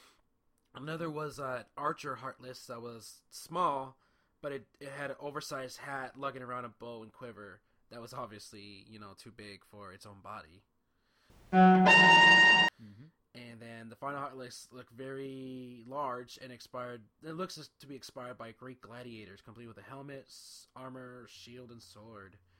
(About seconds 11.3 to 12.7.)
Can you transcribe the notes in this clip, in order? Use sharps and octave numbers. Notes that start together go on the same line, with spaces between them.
F#3
A#5